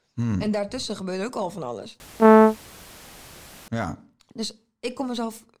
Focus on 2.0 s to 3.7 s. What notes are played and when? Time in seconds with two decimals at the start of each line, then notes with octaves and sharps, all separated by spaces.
2.21 A3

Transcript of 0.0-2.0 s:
Hmm. En daartussen gebeurde ook al van alles.